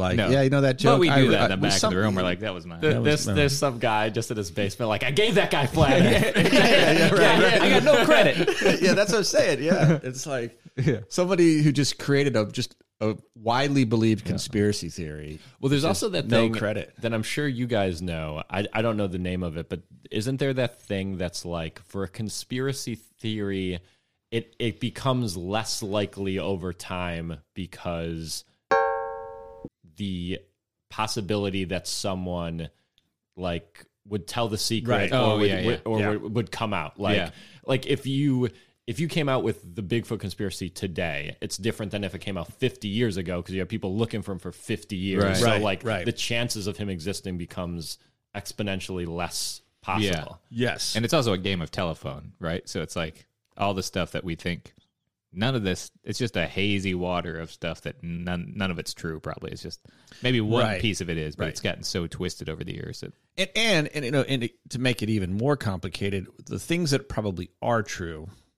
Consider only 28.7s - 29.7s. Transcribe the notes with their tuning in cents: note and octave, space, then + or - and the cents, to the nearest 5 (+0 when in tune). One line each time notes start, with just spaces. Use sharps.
A#4 -40 C#5 -30 G5 +5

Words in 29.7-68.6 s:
the possibility that someone like would tell the secret Right. or, Oh, would, yeah, yeah. or Yeah. would, would come out like Yeah. like if you if you came out with the Bigfoot conspiracy today, it's different than if it came out 50 years ago because you have people looking for him for 50 years. Right. So Right, like right. the chances of him existing becomes exponentially less possible. Yes, And it's also a game of telephone, right? So it's like all the stuff that we think none of this. It's just a hazy water of stuff that none none of it's true. Probably it's just maybe one Right. piece of it is, but Right. it's gotten so twisted over the years that and and, and you know, and to make it even more complicated, the things that probably are true,